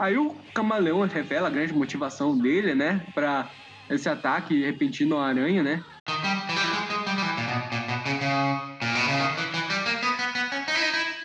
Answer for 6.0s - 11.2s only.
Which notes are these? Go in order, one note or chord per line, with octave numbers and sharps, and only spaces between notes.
D#3
G3
E3
G3
E3
G#3
G#3
G3
G3
E3
A#2
B2
A#2
B2
C#3
C#3
A#2
B2
C#3
D#3
E3
E3
G3
A#3
B3
B3
B3
C#4
D#4
E4
D#4
E4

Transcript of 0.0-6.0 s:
Aí o camaleão revela a grande motivação dele, né? Pra esse ataque repentino à aranha, né?